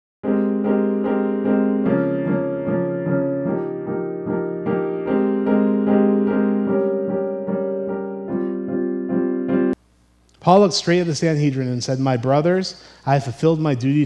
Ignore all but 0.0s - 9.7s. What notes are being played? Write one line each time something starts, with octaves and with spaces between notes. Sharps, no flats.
G#3 C4 G4 A#4
G#3 C4 G4 A#4
G#3 C4 G4 A#4
G#3 C4 G4 A#4
C#3 F3 A#3 C#4
C#3 F3 A#3 C#4
C#3 F3 A#3 C#4
C#3 F3 A#3 C#4
F3 A#3 D#4 G4 A#4
F3 A#3 D#4 G4 A#4
F3 A#3 D#4 G4 A#4
F3 A#3 D#4 G4 A#4
G#3 C4 G4 A#4
G#3 C4 G4 A#4
G#3 C4 G4 A#4
G#3 C4 G4 A#4
G3 C#4 G4 A#4
G3 C#4 G4 A#4
G3 C#4 G4 A#4
G3 C#4 G4 A#4
G3 C4 F4
G3 C4 F4
G3 C4 F4
G3 C4 F4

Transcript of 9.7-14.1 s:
Paul looked straight at the Sanhedrin and said, My brothers, I have fulfilled my duty